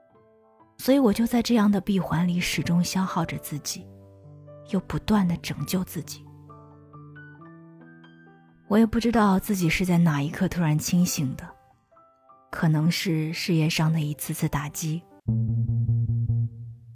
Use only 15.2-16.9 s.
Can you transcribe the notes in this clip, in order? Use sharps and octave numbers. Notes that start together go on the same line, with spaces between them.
A#2 A3
A#2
A#2
A#2
A#2
A#2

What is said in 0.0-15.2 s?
所以我就在这样的闭环里始终消耗着自己，又不断的拯救自己。我也不知道自己是在哪一刻突然清醒的，可能是事业上的一次次打击